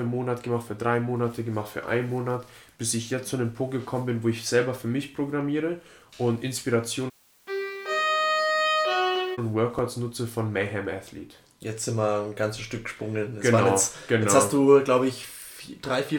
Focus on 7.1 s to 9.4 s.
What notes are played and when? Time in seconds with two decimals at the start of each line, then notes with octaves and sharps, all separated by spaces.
7.48 G4
7.87 D#5
8.87 F#4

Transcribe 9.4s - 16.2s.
und Workouts nutze von Mayhem Athlete. Jetzt sind wir ein ganzes Stück gesprungen. Genau, jetzt, genau. jetzt hast du, glaube ich, vier, drei, vier